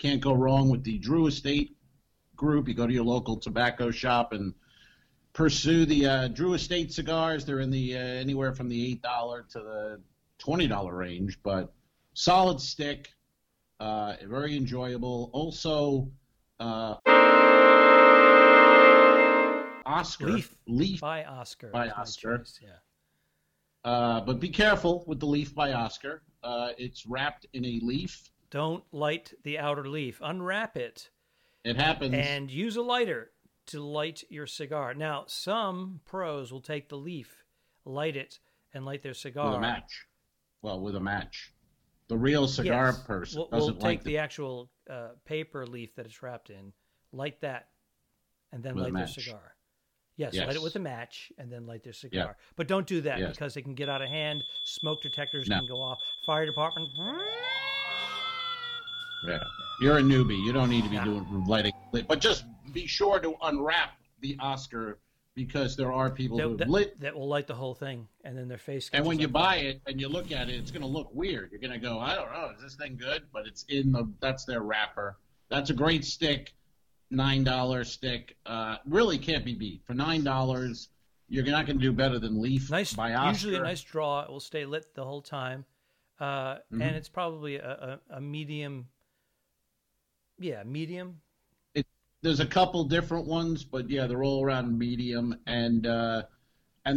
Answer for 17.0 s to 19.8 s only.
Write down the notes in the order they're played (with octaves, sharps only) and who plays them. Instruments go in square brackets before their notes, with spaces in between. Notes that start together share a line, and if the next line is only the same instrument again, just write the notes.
[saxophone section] A#3 C4 D4 D#4 A4 C5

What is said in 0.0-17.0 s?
can't go wrong with the Drew Estate group. You go to your local tobacco shop and pursue the uh, Drew Estate cigars. They're in the uh, anywhere from the eight dollar to the twenty dollar range, but solid stick. Uh, very enjoyable. Also, uh,